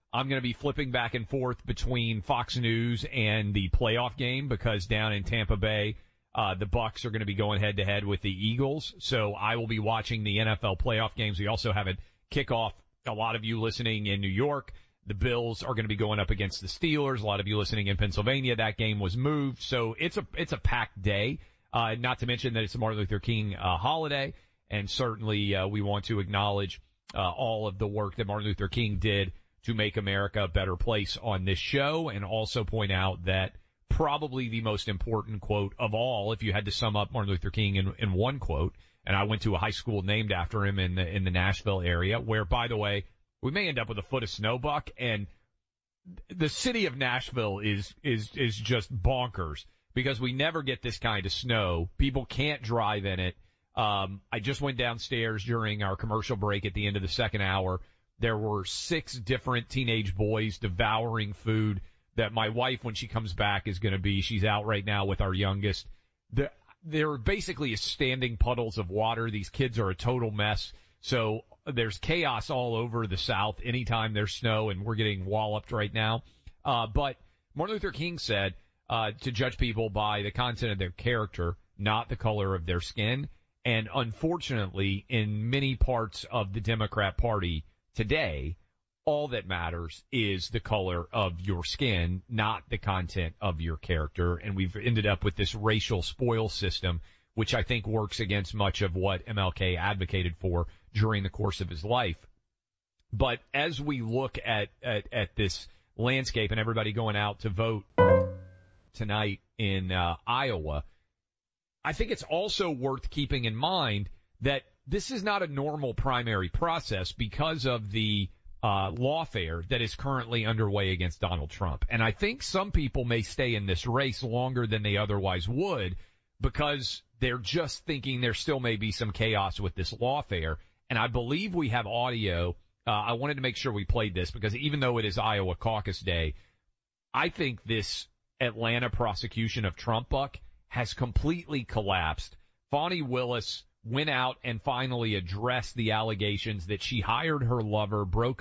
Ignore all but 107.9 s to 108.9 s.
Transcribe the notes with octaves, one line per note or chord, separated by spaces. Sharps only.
F#2 B4
C5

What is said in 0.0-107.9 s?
I'm going to be flipping back and forth between Fox News and the playoff game because down in Tampa Bay, uh, the Bucs are going to be going head to head with the Eagles. So I will be watching the NFL playoff games. We also have a kickoff. A lot of you listening in New York, the Bills are going to be going up against the Steelers. A lot of you listening in Pennsylvania, that game was moved. So it's a, it's a packed day. Uh, not to mention that it's a Martin Luther King uh, holiday, and certainly uh, we want to acknowledge uh, all of the work that Martin Luther King did to make America a better place on this show, and also point out that probably the most important quote of all, if you had to sum up Martin Luther King in, in one quote, and I went to a high school named after him in the, in the Nashville area, where by the way, we may end up with a foot of snow buck, and the city of Nashville is is is just bonkers because we never get this kind of snow. People can't drive in it. Um, I just went downstairs during our commercial break at the end of the second hour. There were six different teenage boys devouring food that my wife, when she comes back, is going to be. She's out right now with our youngest. The, they're basically standing puddles of water. These kids are a total mess. So there's chaos all over the South anytime there's snow, and we're getting walloped right now. Uh, but Martin Luther King said, uh, to judge people by the content of their character, not the color of their skin. And unfortunately, in many parts of the Democrat Party today, all that matters is the color of your skin, not the content of your character. And we've ended up with this racial spoil system, which I think works against much of what MLK advocated for during the course of his life. But as we look at, at, at this landscape and everybody going out to vote